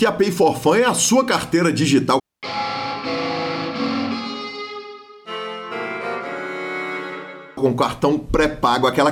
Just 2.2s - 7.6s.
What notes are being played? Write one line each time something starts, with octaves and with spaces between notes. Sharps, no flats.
G#4 C5 D5 E5 G#5
C#4 E4 B4 C5 E5
A#3 C#4 C5
G#4
F3 A3
A2 C3 F#3 A#3 E5
B2 F3 G3 A#3
D3 D#3 F#3 C#4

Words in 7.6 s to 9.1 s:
com cartão pré-pago, aquela